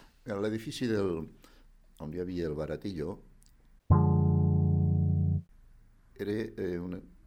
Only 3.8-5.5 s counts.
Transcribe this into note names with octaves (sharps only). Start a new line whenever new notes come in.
F#2 D3 F3 G#3